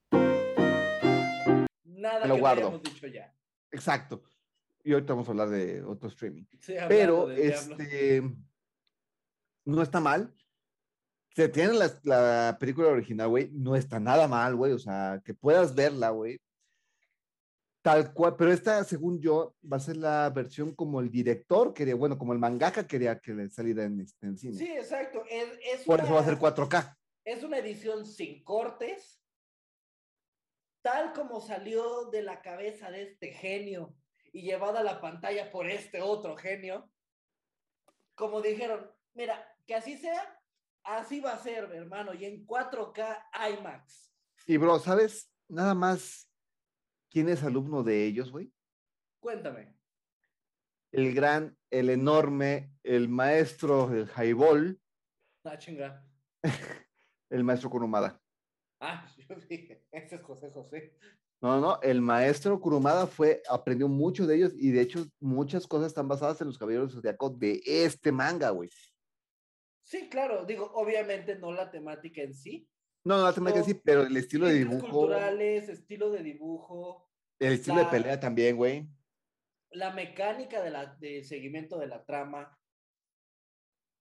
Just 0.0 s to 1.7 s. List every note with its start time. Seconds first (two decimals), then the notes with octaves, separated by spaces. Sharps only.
0.12 G2 D#3 C4 F4 A#4 C5
0.57 G2 D#3 C4 F4 A#4 D#5
1.02 C3 F3 D#4 G4 F5
1.46 C3 F3 D#4 G4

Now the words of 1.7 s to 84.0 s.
nada lo que guardo. hayamos dicho ya. exacto. Y ahorita vamos a hablar de otro streaming. Sí, Pero, diablo. este, no está mal. Se tiene la, la película original, güey, no está nada mal, güey. O sea, que puedas verla, güey. Tal cual, pero esta, según yo, va a ser la versión como el director quería, bueno, como el mangaka quería que le saliera en, este, en cine. Sí, exacto. Es, es Por una- eso va a ser 4K. Es una edición sin cortes, tal como salió de la cabeza de este genio y llevada a la pantalla por este otro genio. Como dijeron, mira, que así sea, así va a ser, hermano, y en 4K IMAX. Y, bro, ¿sabes nada más quién es alumno de ellos, güey? Cuéntame. El gran, el enorme, el maestro del highball, Ah, chinga. el maestro Kurumada. Ah, yo dije, ese es José José. No, no, el maestro Kurumada fue, aprendió mucho de ellos y de hecho muchas cosas están basadas en los caballeros zodiacos de este manga, güey. Sí, claro, digo, obviamente no la temática en sí. No, no, la temática No. sí, pero el estilo de dibujo, culturales, estilo de dibujo, el estilo la- de pelea también, güey. la mecánica de, la, de seguimiento de la trama.